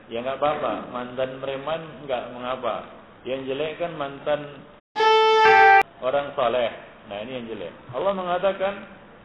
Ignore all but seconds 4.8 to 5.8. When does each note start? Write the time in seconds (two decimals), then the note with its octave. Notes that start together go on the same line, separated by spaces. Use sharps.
4.96 A4
5.45 G4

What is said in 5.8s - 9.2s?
orang soleh. Nah ini yang jelek. Allah mengatakan